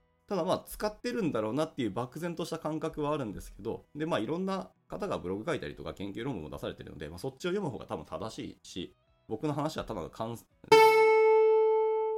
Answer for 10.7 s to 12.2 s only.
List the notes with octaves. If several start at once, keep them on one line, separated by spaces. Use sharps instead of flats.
A4